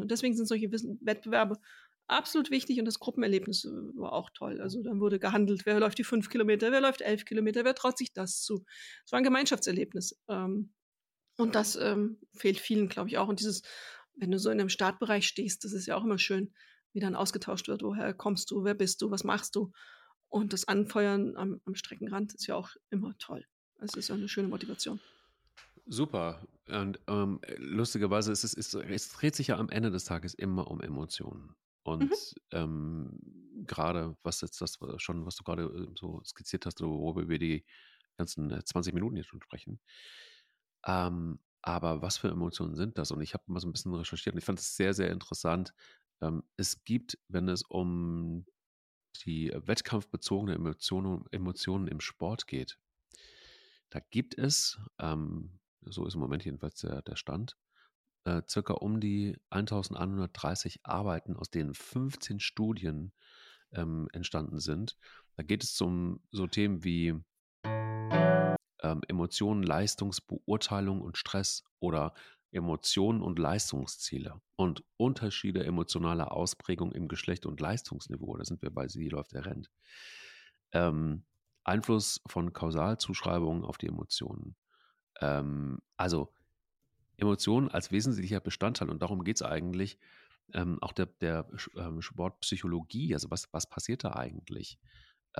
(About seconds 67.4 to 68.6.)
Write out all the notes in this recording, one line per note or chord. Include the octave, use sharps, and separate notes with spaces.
A2
E3 F#3 D4 E4